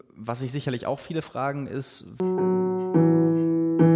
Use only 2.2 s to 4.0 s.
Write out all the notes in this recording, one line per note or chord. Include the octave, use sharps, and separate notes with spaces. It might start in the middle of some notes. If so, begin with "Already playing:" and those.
Already playing: F#3
F#3
E3
E3